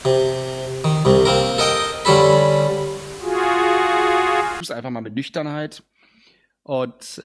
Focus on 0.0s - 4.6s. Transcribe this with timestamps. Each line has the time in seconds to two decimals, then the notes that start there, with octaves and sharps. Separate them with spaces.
0.05 C3
0.84 D#3
1.05 C2 C3
1.25 A#3 C4 A#4
1.58 A4 A#4 D#5 G5
2.05 D3 G3 C#4 A4 B5
3.22 F4 F#4 G#4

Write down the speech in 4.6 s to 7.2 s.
es einfach mal mit Nüchternheit. Und